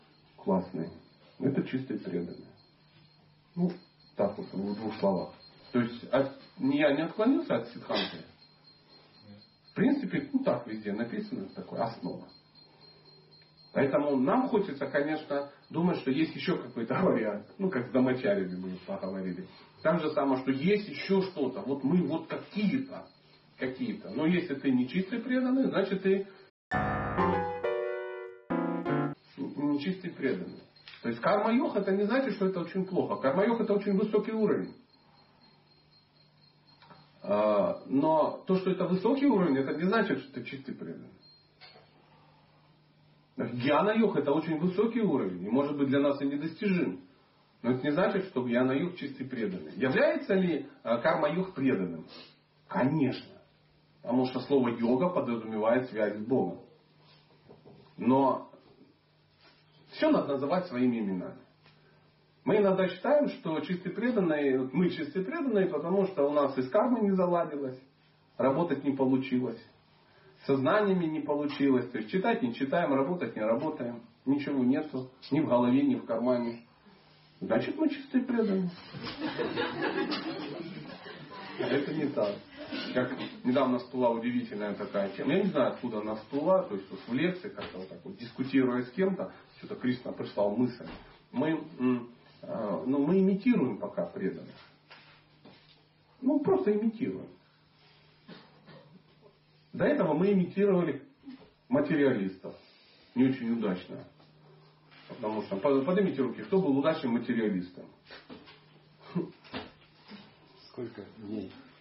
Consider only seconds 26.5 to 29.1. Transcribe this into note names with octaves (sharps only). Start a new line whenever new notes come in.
G#1 C#2 F#5 A6
F#2 F3 G4 A5 C6
B4 G#5
F#4 A#4 B4 D5
F3 B3 C#4 E4
D3 B3 C#4 F4